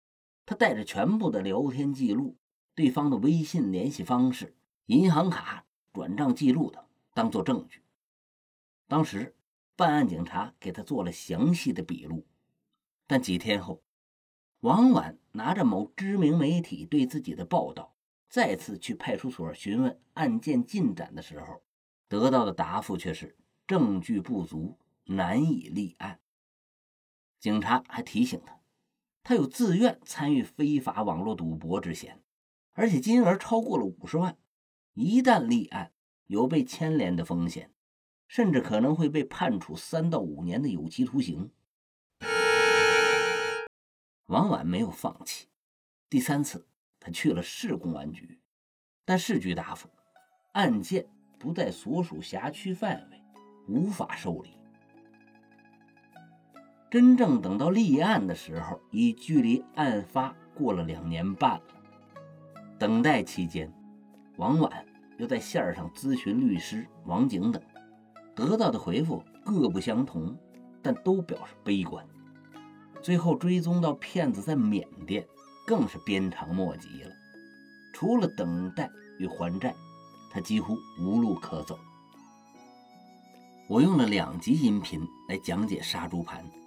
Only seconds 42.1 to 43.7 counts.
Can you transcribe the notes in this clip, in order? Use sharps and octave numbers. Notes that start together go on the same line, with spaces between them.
A4 A#4 G5 G#5 F6 F#6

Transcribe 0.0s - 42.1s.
他带着全部的聊天记录、对方的微信联系方式、银行卡转账记录等，当做证据。当时办案警察给他做了详细的笔录。但几天后，王婉拿着某知名媒体对自己的报道，再次去派出所询问案件进展的时候，得到的答复却是证据不足。难以立案。警察还提醒他，他有自愿参与非法网络赌博之嫌，而且金额超过了五十万。一旦立案，有被牵连的风险，甚至可能会被判处三到五年的有期徒刑。